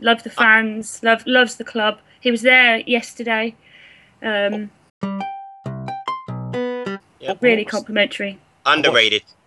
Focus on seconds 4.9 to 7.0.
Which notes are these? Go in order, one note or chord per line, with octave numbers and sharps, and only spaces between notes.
G3
G5
C2
G5
C6
B1
B3
G3